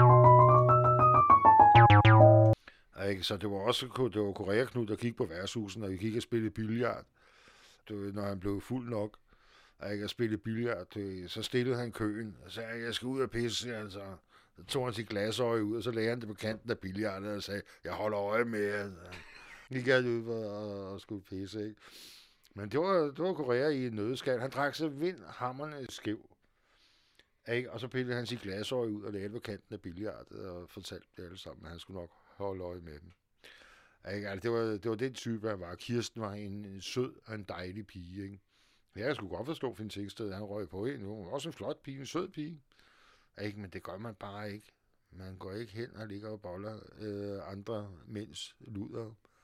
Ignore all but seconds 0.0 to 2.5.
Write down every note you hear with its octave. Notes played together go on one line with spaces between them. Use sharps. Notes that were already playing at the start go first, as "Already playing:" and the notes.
Already playing: B2
C6
B5
C6
D6
C#6
E6
E6
D#6
D6
C#6
A5
G#5
A#2 G#5
G#2
A2
D#5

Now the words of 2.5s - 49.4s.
Ikke? Så det var også det var Korea Knud, der gik på værtshusen, og vi gik og spillede billard. Det var, når han blev fuld nok og ikke at spille billard, så stillede han køen, og sagde, jeg skal ud og pisse, altså. Så tog han sit glasøje ud, og så lagde han det på kanten af billardet og sagde, jeg holder øje med jer. Vi gik ud og, og skulle pisse, ikke? Men det var, det var Korea i en nødskal. Han trak sig vind hammerne skæv. Ikke? Og så pillede han sit glasøje ud og lagde det på kanten af billardet og fortalte det alle sammen, at han skulle nok holde øje med dem. Ikke? Altså, det, var, det var den type, han var. Kirsten var en, en sød og en dejlig pige. Ikke? Ja, Jeg skulle godt forstå Finn Tingsted, han røg på hende. Hun var også en flot pige, en sød pige. Ikke, men det gør man bare ikke. Man går ikke hen og ligger og boller øh, andre mænds luder.